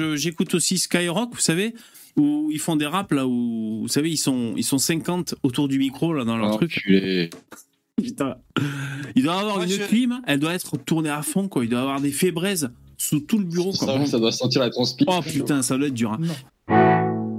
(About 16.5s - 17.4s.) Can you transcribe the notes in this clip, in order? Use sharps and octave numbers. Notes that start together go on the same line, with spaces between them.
A2 E3 A3 C#4 F#4